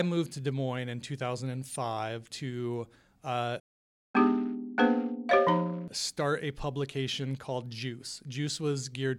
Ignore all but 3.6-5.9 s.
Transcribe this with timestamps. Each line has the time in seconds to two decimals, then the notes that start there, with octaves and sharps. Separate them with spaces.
4.15 G#3 B3 D4 D#4 G4 G#4
4.78 A#3 B3 D4 G#4 B4 C5
5.29 G4 C5 C#5 D#5 F5
5.47 F3 D#4 A#5